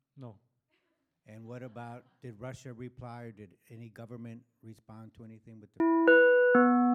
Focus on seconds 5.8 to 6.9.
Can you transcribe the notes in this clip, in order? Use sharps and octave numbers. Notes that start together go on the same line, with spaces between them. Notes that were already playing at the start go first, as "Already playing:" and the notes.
Already playing: E4
B4
B3